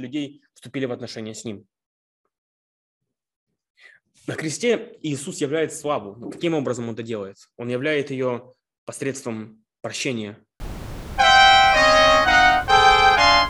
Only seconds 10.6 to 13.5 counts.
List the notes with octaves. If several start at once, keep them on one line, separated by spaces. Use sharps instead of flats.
C5 E5 F#5 G5
C4 C#4 C#5 D#5
C4 D#4 F5 F#5
G#4 A4 C5 G5
D4 D#5 F5 F#5 G#5 C6